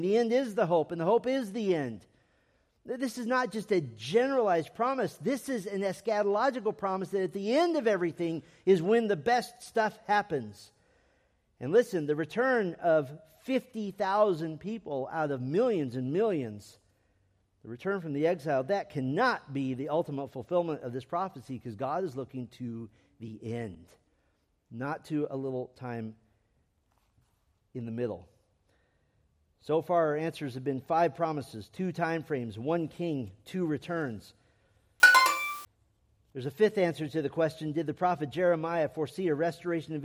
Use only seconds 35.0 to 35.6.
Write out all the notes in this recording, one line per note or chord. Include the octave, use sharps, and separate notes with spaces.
F#6
C6
D6